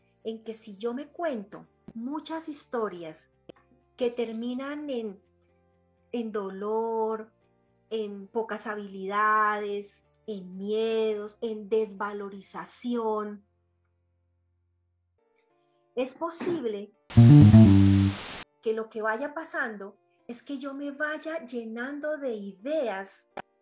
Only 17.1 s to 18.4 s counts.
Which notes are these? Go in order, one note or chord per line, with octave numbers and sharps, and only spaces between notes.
A#2
D3
G#2
A2
G2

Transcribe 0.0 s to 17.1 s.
en que si yo me cuento muchas historias que terminan en, en dolor, en pocas habilidades, en miedos, en desvalorización. Es posible